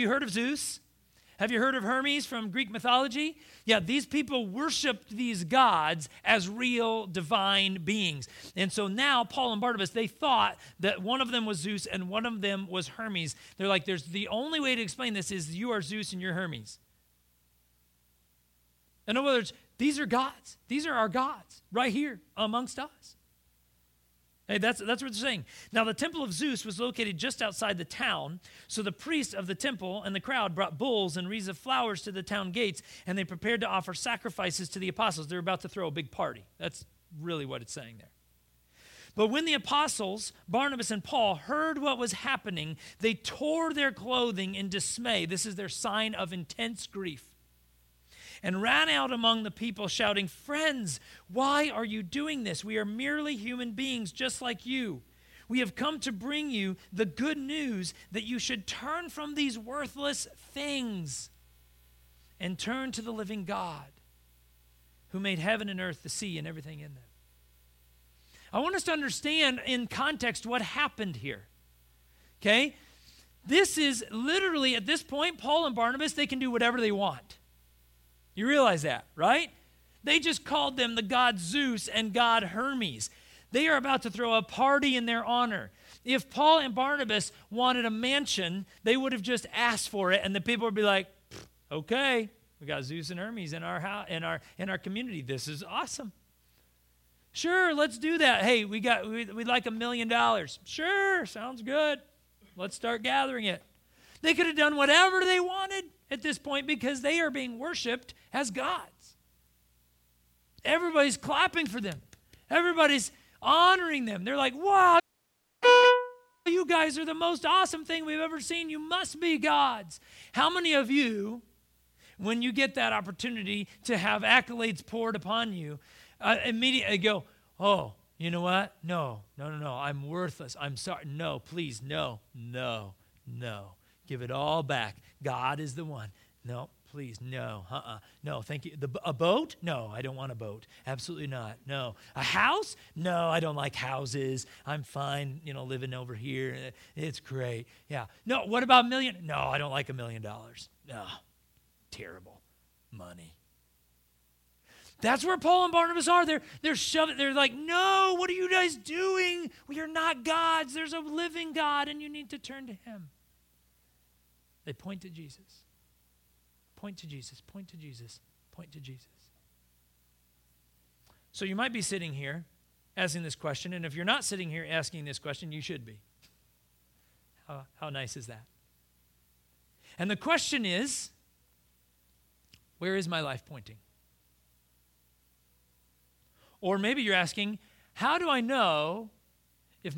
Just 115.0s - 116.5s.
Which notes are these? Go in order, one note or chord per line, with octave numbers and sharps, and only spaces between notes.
B4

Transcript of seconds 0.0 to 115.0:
you heard of Zeus? Have you heard of Hermes from Greek mythology? Yeah, these people worshiped these gods as real divine beings. And so now Paul and Barnabas, they thought that one of them was Zeus and one of them was Hermes. They're like, there's the only way to explain this is you are Zeus and you're Hermes. In other words, these are gods. These are our gods right here amongst us. Hey, that's, that's what they're saying. Now, the temple of Zeus was located just outside the town, so the priests of the temple and the crowd brought bulls and wreaths of flowers to the town gates, and they prepared to offer sacrifices to the apostles. They're about to throw a big party. That's really what it's saying there. But when the apostles, Barnabas and Paul, heard what was happening, they tore their clothing in dismay. This is their sign of intense grief and ran out among the people, shouting, Friends, why are you doing this? We are merely human beings just like you. We have come to bring you the good news that you should turn from these worthless things and turn to the living God who made heaven and earth, the sea, and everything in them. I want us to understand in context what happened here. Okay? This is literally, at this point, Paul and Barnabas, they can do whatever they want. You realize that, right? They just called them the god Zeus and god Hermes. They are about to throw a party in their honor. If Paul and Barnabas wanted a mansion, they would have just asked for it, and the people would be like, okay, we got Zeus and Hermes in our house, in our in our community. This is awesome. Sure, let's do that. Hey, we got we, we'd like a million dollars. Sure, sounds good. Let's start gathering it. They could have done whatever they wanted at this point because they are being worshiped as gods. Everybody's clapping for them. Everybody's honoring them. They're like, wow,